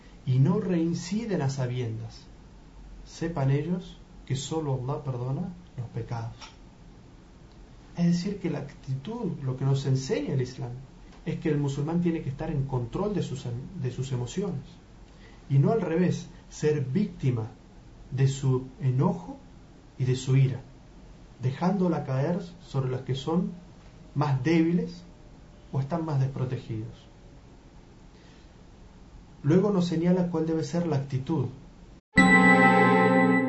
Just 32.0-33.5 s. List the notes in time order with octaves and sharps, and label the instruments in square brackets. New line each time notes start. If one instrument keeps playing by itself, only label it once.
[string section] B2 G#4 A4 [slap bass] F#3 C#4 [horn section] C4 [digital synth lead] B6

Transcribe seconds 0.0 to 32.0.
y no reinciden a sabiendas. Sepan ellos que solo Allah perdona los pecados. Es decir, que la actitud, lo que nos enseña el Islam, es que el musulmán tiene que estar en control de sus, de sus emociones y no al revés, ser víctima de su enojo y de su ira, dejándola caer sobre las que son más débiles o están más desprotegidos. Luego nos señala cuál debe ser la actitud,